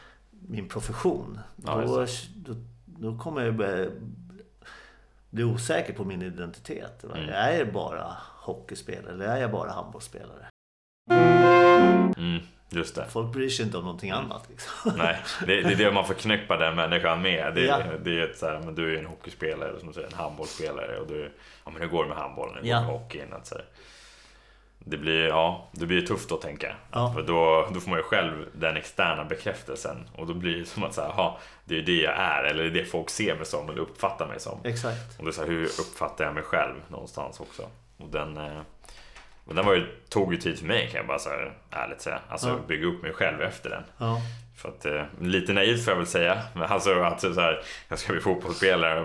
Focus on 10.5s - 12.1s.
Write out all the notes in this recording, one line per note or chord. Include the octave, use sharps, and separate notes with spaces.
B2 E3 F4
C5
F#3 A3 C4